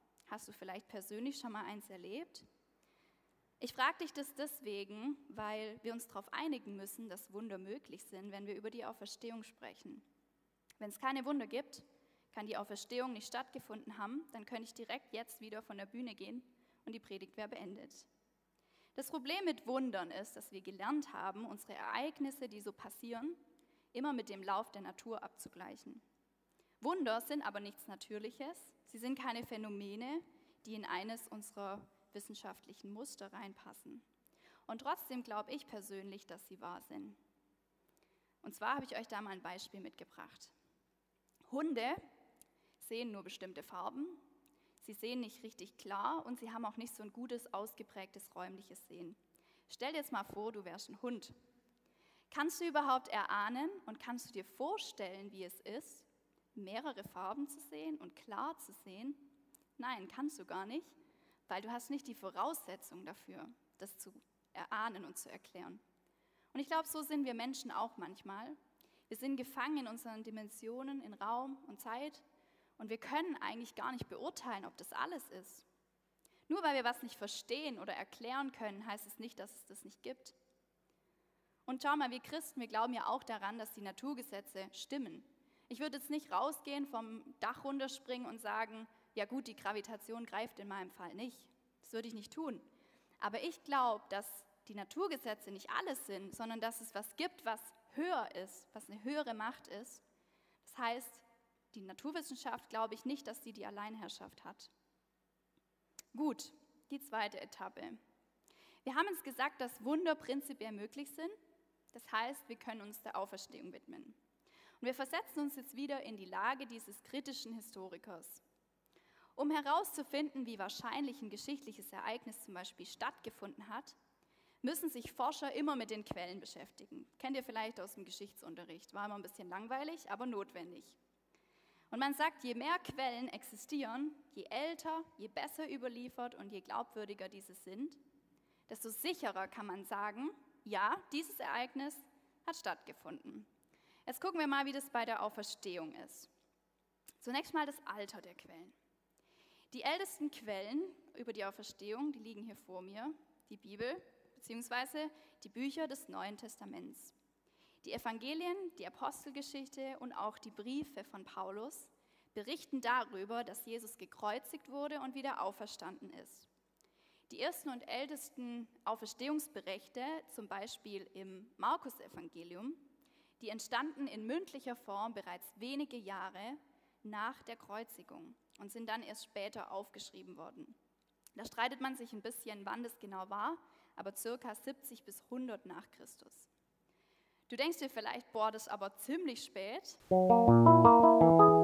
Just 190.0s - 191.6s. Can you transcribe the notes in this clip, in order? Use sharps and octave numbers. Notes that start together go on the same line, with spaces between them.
F#3
A#3
A#2
E4
A#3
E4
E3
G#4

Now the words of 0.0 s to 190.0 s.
Hast du vielleicht persönlich schon mal eins erlebt? Ich frage dich das deswegen, weil wir uns darauf einigen müssen, dass Wunder möglich sind, wenn wir über die Auferstehung sprechen. Wenn es keine Wunder gibt, kann die Auferstehung nicht stattgefunden haben, dann könnte ich direkt jetzt wieder von der Bühne gehen und die Predigt wäre beendet. Das Problem mit Wundern ist, dass wir gelernt haben, unsere Ereignisse, die so passieren, immer mit dem Lauf der Natur abzugleichen. Wunder sind aber nichts Natürliches, sie sind keine Phänomene, die in eines unserer wissenschaftlichen Muster reinpassen. Und trotzdem glaube ich persönlich, dass sie wahr sind. Und zwar habe ich euch da mal ein Beispiel mitgebracht. Hunde sehen nur bestimmte Farben, sie sehen nicht richtig klar und sie haben auch nicht so ein gutes, ausgeprägtes räumliches Sehen. Stell dir jetzt mal vor, du wärst ein Hund. Kannst du überhaupt erahnen und kannst du dir vorstellen, wie es ist, mehrere Farben zu sehen und klar zu sehen? Nein, kannst du gar nicht, weil du hast nicht die Voraussetzung dafür, das zu erahnen und zu erklären. Und ich glaube, so sind wir Menschen auch manchmal. Wir sind gefangen in unseren Dimensionen, in Raum und Zeit und wir können eigentlich gar nicht beurteilen, ob das alles ist. Nur weil wir was nicht verstehen oder erklären können, heißt es nicht, dass es das nicht gibt. Und schau mal, wir Christen, wir glauben ja auch daran, dass die Naturgesetze stimmen. Ich würde jetzt nicht rausgehen, vom Dach runterspringen und sagen, ja gut, die Gravitation greift in meinem Fall nicht. Das würde ich nicht tun. Aber ich glaube, dass die Naturgesetze nicht alles sind, sondern dass es was gibt, was höher ist, was eine höhere Macht ist. Das heißt, die Naturwissenschaft glaube ich nicht, dass sie die Alleinherrschaft hat. Gut, die zweite Etappe. Wir haben uns gesagt, dass Wunder prinzipiell möglich sind. Das heißt, wir können uns der Auferstehung widmen. Und wir versetzen uns jetzt wieder in die Lage dieses kritischen Historikers. Um herauszufinden, wie wahrscheinlich ein geschichtliches Ereignis zum Beispiel stattgefunden hat, müssen sich Forscher immer mit den Quellen beschäftigen. Kennt ihr vielleicht aus dem Geschichtsunterricht. War immer ein bisschen langweilig, aber notwendig. Und man sagt, je mehr Quellen existieren, je älter, je besser überliefert und je glaubwürdiger diese sind, desto sicherer kann man sagen, ja, dieses Ereignis hat stattgefunden. Jetzt gucken wir mal, wie das bei der Auferstehung ist. Zunächst mal das Alter der Quellen. Die ältesten Quellen über die Auferstehung, die liegen hier vor mir, die Bibel bzw. die Bücher des Neuen Testaments. Die Evangelien, die Apostelgeschichte und auch die Briefe von Paulus berichten darüber, dass Jesus gekreuzigt wurde und wieder auferstanden ist. Die ersten und ältesten Auferstehungsberichte, zum Beispiel im Markus-Evangelium, die entstanden in mündlicher Form bereits wenige Jahre nach der Kreuzigung und sind dann erst später aufgeschrieben worden. Da streitet man sich ein bisschen, wann das genau war, aber circa 70 bis 100 nach Christus. Du denkst dir vielleicht, boah, das ist aber ziemlich spät.